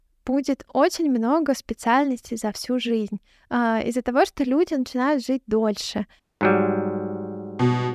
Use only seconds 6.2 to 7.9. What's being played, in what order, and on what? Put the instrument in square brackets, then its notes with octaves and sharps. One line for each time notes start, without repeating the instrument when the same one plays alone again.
[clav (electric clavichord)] G#2 F#3 G3
[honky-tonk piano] B2